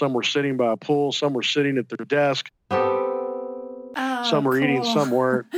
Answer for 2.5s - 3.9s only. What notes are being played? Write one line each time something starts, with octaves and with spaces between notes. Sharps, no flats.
B3 C4 G4 A4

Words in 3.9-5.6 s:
Oh, some were cool. eating. Some weren't.